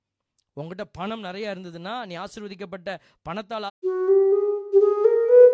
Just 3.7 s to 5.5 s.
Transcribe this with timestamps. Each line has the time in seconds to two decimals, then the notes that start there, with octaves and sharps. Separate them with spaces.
3.83 F#4
4.08 G4
4.32 G#4
4.72 G4
4.80 G#4
5.04 A#4
5.28 B4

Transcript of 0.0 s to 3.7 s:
உங்ககிட்ட பணம் நிறையா இருந்ததுன்னா நீ ஆசீர்வதிக்கப்பட்ட பணத்தால்